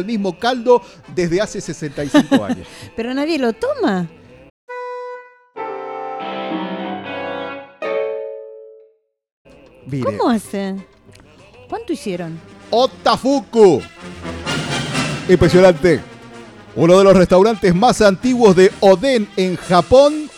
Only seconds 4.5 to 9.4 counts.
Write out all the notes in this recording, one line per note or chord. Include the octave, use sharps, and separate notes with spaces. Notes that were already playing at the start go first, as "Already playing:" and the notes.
B4
D3 C4 G4 A4 A#4
C3 G3 E4
F#3 D#4
G1 F#5
C3 E3 C#4 B4
A4 C#5 D#5